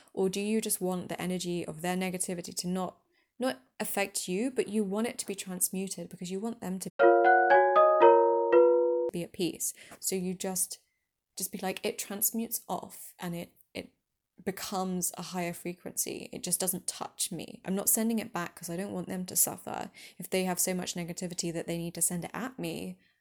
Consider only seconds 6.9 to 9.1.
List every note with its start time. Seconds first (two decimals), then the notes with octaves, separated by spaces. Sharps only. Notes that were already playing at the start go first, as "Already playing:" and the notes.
6.99 F4 A#4 C#5 F5 F6
7.25 F#5 F#6
7.50 F#4 C#5 G#5 G#6
7.76 D#5 D#6
8.01 F4 A#4 C#5 A#5
8.52 F4 B4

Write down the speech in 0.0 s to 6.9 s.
or do you just want the energy of their negativity to not not affect you, but you want it to be transmuted because you want them to